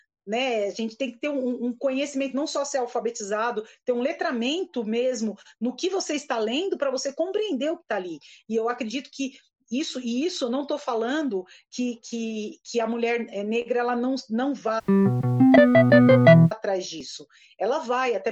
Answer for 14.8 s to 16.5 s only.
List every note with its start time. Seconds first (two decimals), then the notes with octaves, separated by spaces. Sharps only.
14.88 G3
15.06 B2
15.23 B2
15.40 C4
15.54 E5
15.57 B3 D5
15.75 B2 E5
15.92 B3 D5
16.09 B2 C5
16.27 E3 E5